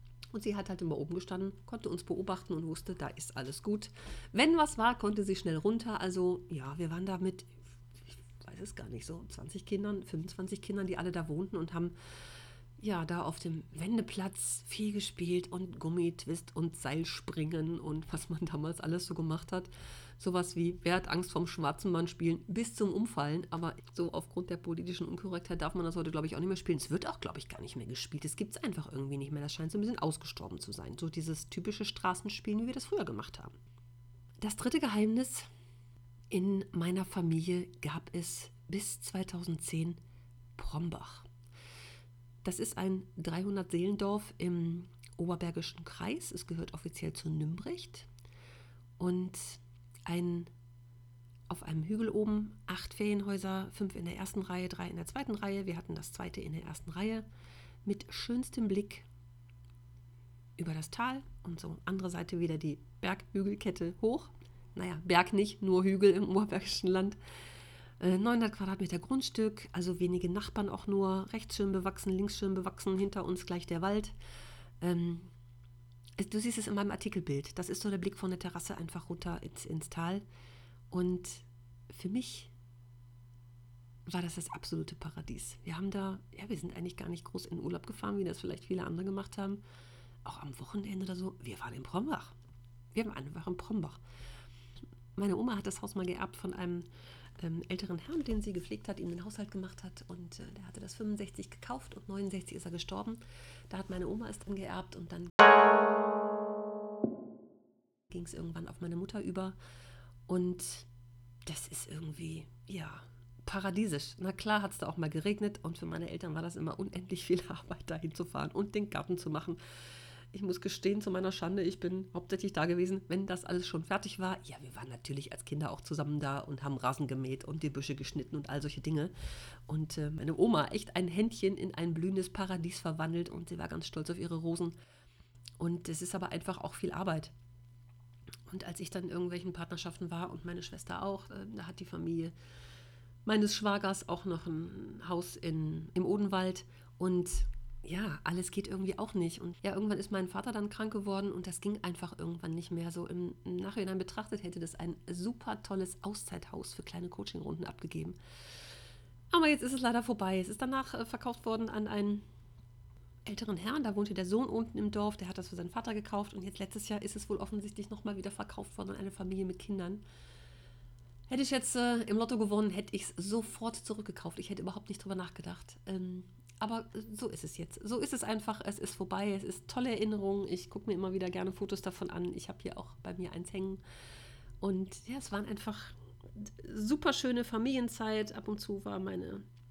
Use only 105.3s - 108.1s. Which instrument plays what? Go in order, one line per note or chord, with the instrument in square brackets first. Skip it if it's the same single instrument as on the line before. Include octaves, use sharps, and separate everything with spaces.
[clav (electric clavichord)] G#3 A3 A#4 C#5 F#5 G#5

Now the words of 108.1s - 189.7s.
ging es irgendwann auf meine Mutter über. Und das ist irgendwie, ja, paradiesisch. Na klar hat es da auch mal geregnet und für meine Eltern war das immer unendlich viel Arbeit, dahin zu fahren und den Garten zu machen. Ich muss gestehen, zu meiner Schande, ich bin hauptsächlich da gewesen, wenn das alles schon fertig war. Ja, wir waren natürlich als Kinder auch zusammen da und haben Rasen gemäht und die Büsche geschnitten und all solche Dinge. Und äh, meine Oma echt ein Händchen in ein blühendes Paradies verwandelt und sie war ganz stolz auf ihre Rosen. Und es ist aber einfach auch viel Arbeit. Und als ich dann in irgendwelchen Partnerschaften war und meine Schwester auch, äh, da hat die Familie meines Schwagers auch noch ein Haus in, im Odenwald. Und ja, alles geht irgendwie auch nicht. Und ja, irgendwann ist mein Vater dann krank geworden und das ging einfach irgendwann nicht mehr. So im, Nachhinein betrachtet hätte das ein super tolles Auszeithaus für kleine Coachingrunden abgegeben. Aber jetzt ist es leider vorbei. Es ist danach äh, verkauft worden an einen älteren Herrn. Da wohnte der Sohn unten im Dorf. Der hat das für seinen Vater gekauft. Und jetzt letztes Jahr ist es wohl offensichtlich nochmal wieder verkauft worden an eine Familie mit Kindern. Hätte ich jetzt äh, im Lotto gewonnen, hätte ich es sofort zurückgekauft. Ich hätte überhaupt nicht drüber nachgedacht. Ähm, aber so ist es jetzt. So ist es einfach. Es ist vorbei. Es ist tolle Erinnerung. Ich gucke mir immer wieder gerne Fotos davon an. Ich habe hier auch bei mir eins hängen. Und ja, es waren einfach super schöne Familienzeit. Ab und zu war meine